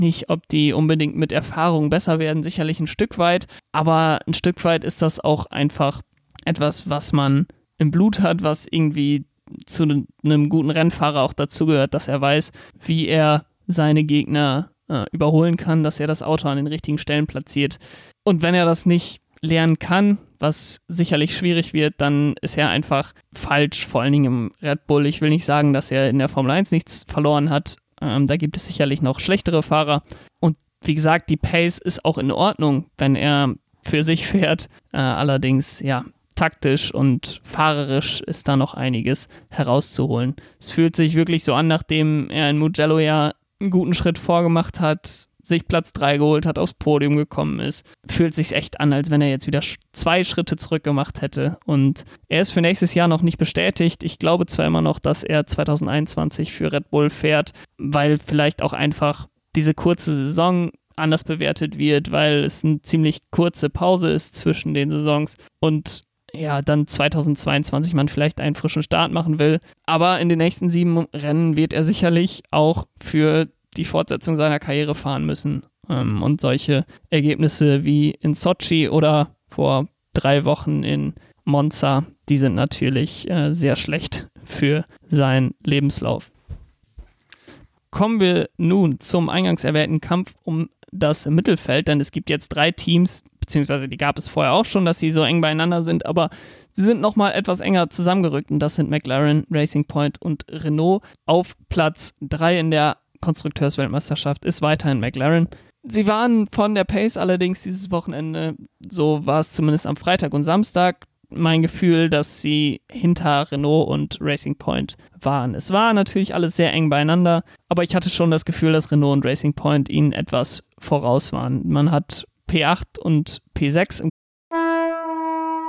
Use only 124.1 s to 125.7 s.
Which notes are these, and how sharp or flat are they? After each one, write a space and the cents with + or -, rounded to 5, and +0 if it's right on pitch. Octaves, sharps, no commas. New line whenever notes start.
E4 +0
E4 -40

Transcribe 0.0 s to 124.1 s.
nicht, ob die unbedingt mit Erfahrung besser werden, sicherlich ein Stück weit, aber ein Stück weit ist das auch einfach etwas, was man im Blut hat, was irgendwie zu einem guten Rennfahrer auch dazugehört, dass er weiß, wie er seine Gegner äh, überholen kann, dass er das Auto an den richtigen Stellen platziert. Und wenn er das nicht lernen kann, was sicherlich schwierig wird, dann ist er einfach falsch, vor allen Dingen im Red Bull. Ich will nicht sagen, dass er in der Formel 1 nichts verloren hat. Ähm, da gibt es sicherlich noch schlechtere Fahrer. Und wie gesagt, die Pace ist auch in Ordnung, wenn er für sich fährt. Äh, allerdings, ja, taktisch und fahrerisch ist da noch einiges herauszuholen. Es fühlt sich wirklich so an, nachdem er in Mugello ja einen guten Schritt vorgemacht hat, sich Platz 3 geholt hat, aufs Podium gekommen ist, fühlt sich echt an, als wenn er jetzt wieder zwei Schritte zurück gemacht hätte. Und er ist für nächstes Jahr noch nicht bestätigt. Ich glaube zwar immer noch, dass er 2021 für Red Bull fährt, weil vielleicht auch einfach diese kurze Saison anders bewertet wird, weil es eine ziemlich kurze Pause ist zwischen den Saisons und ja, dann 2022 man vielleicht einen frischen Start machen will. Aber in den nächsten sieben Rennen wird er sicherlich auch für die Fortsetzung seiner Karriere fahren müssen. Ähm, und solche Ergebnisse wie in Sochi oder vor drei Wochen in Monza, die sind natürlich äh, sehr schlecht für seinen Lebenslauf. Kommen wir nun zum eingangs erwähnten Kampf um das Mittelfeld, denn es gibt jetzt drei Teams, beziehungsweise die gab es vorher auch schon, dass sie so eng beieinander sind, aber sie sind nochmal etwas enger zusammengerückt und das sind McLaren, Racing Point und Renault. Auf Platz 3 in der Konstrukteursweltmeisterschaft ist weiterhin McLaren. Sie waren von der Pace allerdings dieses Wochenende, so war es zumindest am Freitag und Samstag, mein Gefühl, dass sie hinter Renault und Racing Point waren. Es war natürlich alles sehr eng beieinander, aber ich hatte schon das Gefühl, dass Renault und Racing Point ihnen etwas voraus waren. Man hat P8 und P6 im